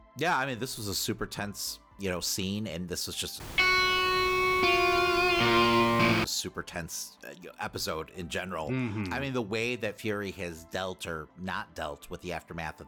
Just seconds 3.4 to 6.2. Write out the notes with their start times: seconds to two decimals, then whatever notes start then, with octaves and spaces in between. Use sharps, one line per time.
3.59 F#4
4.63 F4
5.41 A#2
6.00 A2 F3